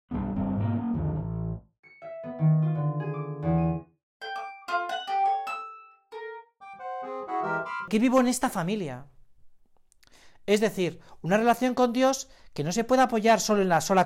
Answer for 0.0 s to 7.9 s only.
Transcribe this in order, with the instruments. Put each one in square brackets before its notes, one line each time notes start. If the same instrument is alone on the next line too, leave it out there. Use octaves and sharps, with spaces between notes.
[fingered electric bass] B1 E2 G2 B3
F#1 G2 C4
G#2 B2 A#3
A#3 C#4
C2 F2 D3 D#3
A1
[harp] C#7
E5
B3
D#3
F4
D3
G#4
D6
E2
D#7
[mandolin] G5
D6
F4
F#5
G4
C#5
E6
A#4
[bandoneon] G5 D6
C5 F#5
C4 G#4
E4 F#4 G#4 E5 F#5
E3 G#3 G4 A#4 E5 E6
B5 C6 D6 E6 F6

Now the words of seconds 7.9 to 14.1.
qué vivo en esta familia? Es decir, una relación con Dios que no se puede apoyar solo en la sola